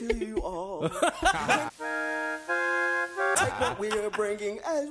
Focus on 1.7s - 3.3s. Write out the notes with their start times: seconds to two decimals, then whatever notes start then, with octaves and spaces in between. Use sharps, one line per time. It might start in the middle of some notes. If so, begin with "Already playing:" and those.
1.79 D#4 A#4 F5 G#5
2.48 F4 C5 F5 G#5
3.17 G4 C#5 F5